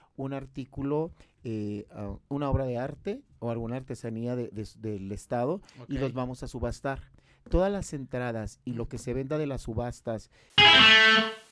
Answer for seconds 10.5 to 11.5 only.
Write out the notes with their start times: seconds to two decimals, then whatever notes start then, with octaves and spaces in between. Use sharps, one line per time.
10.58 G#4
10.66 E4
10.73 C4
10.80 A3